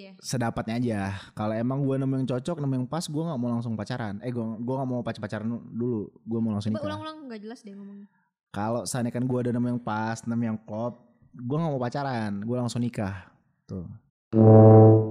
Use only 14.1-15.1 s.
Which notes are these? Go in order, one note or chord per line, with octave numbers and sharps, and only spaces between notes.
A2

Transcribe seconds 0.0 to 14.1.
ya. sedapatnya aja. Kalau emang gue nemu yang cocok, nemu yang pas, gue nggak mau langsung pacaran. Eh, gue gue nggak mau pacar pacaran dulu. Gue mau langsung Coba nikah. ulang-ulang nggak jelas deh ngomongnya. Kalau seandainya kan gue ada nemu yang pas, nemu yang klop, gue nggak mau pacaran. Gue langsung nikah. Tuh,